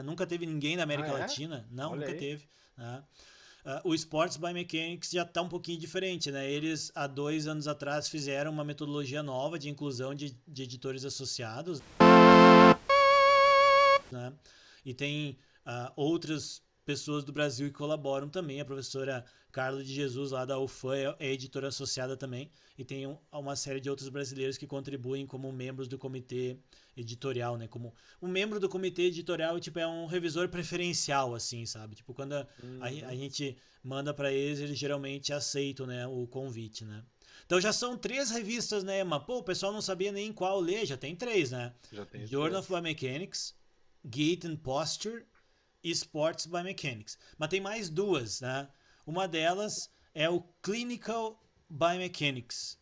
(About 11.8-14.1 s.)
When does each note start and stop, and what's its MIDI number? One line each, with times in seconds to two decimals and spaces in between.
12.00 12.72 53
12.00 12.72 57
12.00 12.72 60
12.89 13.96 73